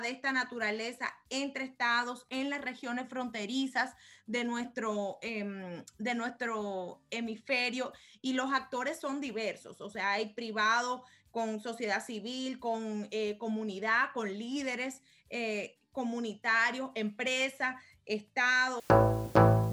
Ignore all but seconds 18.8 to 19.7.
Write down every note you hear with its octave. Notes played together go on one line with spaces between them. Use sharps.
A1 A2 E3
A1 A2 E3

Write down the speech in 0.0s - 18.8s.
de esta naturaleza entre estados en las regiones fronterizas de nuestro, em, de nuestro hemisferio y los actores son diversos, o sea, hay privado con sociedad civil, con eh, comunidad, con líderes. Eh, comunitarios, empresas Estado,